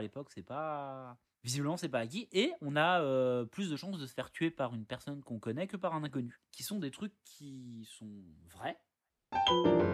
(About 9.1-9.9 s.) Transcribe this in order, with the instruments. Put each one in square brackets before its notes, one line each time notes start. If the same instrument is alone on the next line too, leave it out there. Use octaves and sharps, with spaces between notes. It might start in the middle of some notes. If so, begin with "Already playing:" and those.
[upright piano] G5 A5
F3 B4 B5 G7
D#1 E3 F3 D4 A#4 D5
F#1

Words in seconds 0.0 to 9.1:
l'époque, c'est pas. Visiblement, c'est pas acquis. Et on a euh, plus de chances de se faire tuer par une personne qu'on connaît que par un inconnu. Qui sont des trucs qui sont vrais,